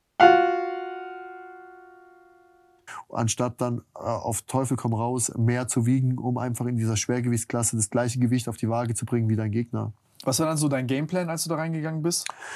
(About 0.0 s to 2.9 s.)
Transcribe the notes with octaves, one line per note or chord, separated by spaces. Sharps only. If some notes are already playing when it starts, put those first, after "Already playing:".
F4 F#4 F5 F#5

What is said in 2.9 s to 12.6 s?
anstatt dann äh, auf Teufel komm raus mehr zu wiegen, um einfach in dieser Schwergewichtsklasse das gleiche Gewicht auf die Waage zu bringen wie dein Gegner. Was war dann so dein Gameplan, als du da reingegangen bist?